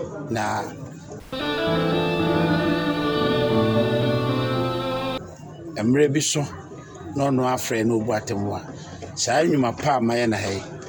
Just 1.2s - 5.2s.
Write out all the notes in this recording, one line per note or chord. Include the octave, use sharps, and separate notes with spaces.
C4
D3 D4
E4
E3
C4
F3 D4
E3
F3
E3
F3
E3
F3
E3
D3
B2
C3
A2
B2
C3 D4
C4
F3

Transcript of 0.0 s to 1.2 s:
Na